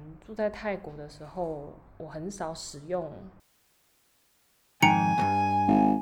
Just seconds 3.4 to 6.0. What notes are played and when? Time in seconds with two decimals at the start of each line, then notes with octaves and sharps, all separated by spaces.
4.83 F2 G#2 D#3 G5 G#5 A#5 C#7
5.18 D2 G2
5.67 G#1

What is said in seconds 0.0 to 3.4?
住在泰国的时候，我很少使用